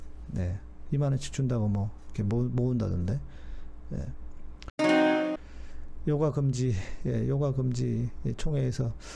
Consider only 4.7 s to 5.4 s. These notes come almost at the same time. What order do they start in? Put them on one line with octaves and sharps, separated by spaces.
D#4 F#3 C4